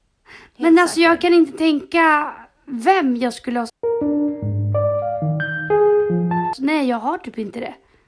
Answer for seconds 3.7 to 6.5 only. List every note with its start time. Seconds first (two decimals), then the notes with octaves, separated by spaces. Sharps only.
3.83 A#4
4.01 D4
4.42 G#2
4.75 D5
5.02 F5
5.22 D#3
5.40 G6
5.70 G#4
6.10 F3
6.31 A5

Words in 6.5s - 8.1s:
Nej, jag har typ inte det.